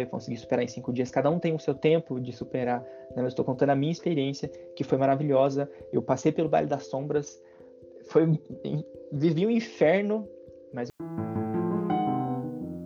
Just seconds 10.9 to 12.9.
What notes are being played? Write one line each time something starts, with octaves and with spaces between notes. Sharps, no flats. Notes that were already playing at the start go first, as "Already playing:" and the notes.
E3
A2
A2
F3
G#3
D#3 F#5
C3
B3
D#3
F2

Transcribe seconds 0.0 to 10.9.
vai conseguir superar em cinco dias. Cada um tem o seu tempo de superar. Né? Mas estou contando a minha experiência, que foi maravilhosa. Eu passei pelo Vale das Sombras, foi, vivi um inferno, mas